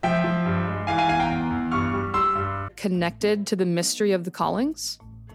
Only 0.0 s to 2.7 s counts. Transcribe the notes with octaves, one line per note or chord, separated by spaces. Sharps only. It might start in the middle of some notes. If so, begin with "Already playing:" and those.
F3 E5 G5
F3
G2
G#3
E3 F5 G#5
F5 G#5
E2 F5 G#5
G5 A#5
E2
E2
G2 C#6 F6
G3
G3 C6 E6
G2